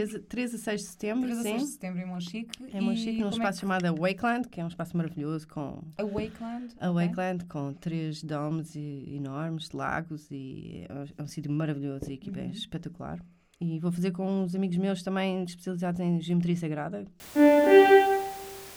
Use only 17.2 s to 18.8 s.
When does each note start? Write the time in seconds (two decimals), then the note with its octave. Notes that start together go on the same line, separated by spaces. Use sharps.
17.36 D4
17.67 G4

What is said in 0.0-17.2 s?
13, 13 a 6 de setembro, 3 a 6 de setembro em Monchique. É Monchique, num é espaço chamado Wakeland, que é um espaço maravilhoso com que- A Wakeland. a. Wakeland, com três domes e- enormes, lagos, e é um, é sítio maravilhoso e a equipa é Uhum. espetacular. E vou fazer com uns amigos meus também especializados em geometria sagrada,